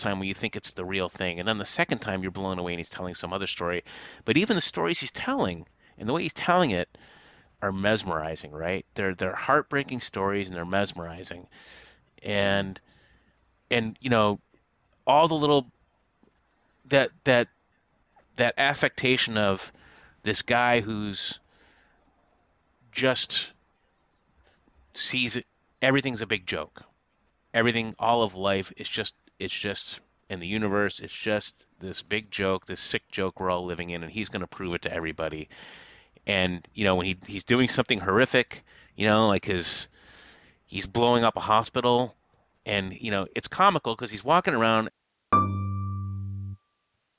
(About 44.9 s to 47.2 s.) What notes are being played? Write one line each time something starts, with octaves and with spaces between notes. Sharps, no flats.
G2 D6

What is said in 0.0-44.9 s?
time when you think it's the real thing and then the second time you're blown away and he's telling some other story. But even the stories he's telling and the way he's telling it are mesmerizing right? They're they're heartbreaking stories and they're mesmerizing and and you know all the little that that that affectation of this guy who's just sees it everything's a big joke. Everything all of life is just it's just in the universe. It's just this big joke this sick joke we're all living in and he's going to prove it to everybody. And you know when he he's doing something horrific you know like his he's blowing up a hospital and you know it's comical because he's walking around